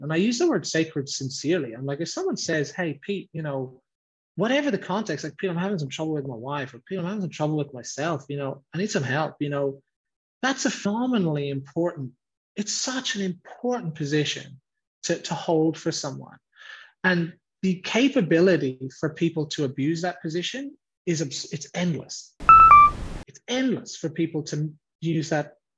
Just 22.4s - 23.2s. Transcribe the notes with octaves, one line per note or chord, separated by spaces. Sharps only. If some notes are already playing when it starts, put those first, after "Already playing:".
E6
E6
D6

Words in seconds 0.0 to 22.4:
And I use the word sacred sincerely. I'm like, if someone says, Hey, Pete, you know, whatever the context, like, Pete, I'm having some trouble with my wife, or Pete, I'm having some trouble with myself, you know, I need some help, you know, that's a phenomenally important, it's such an important position to, to hold for someone. And the capability for people to abuse that position is it's endless.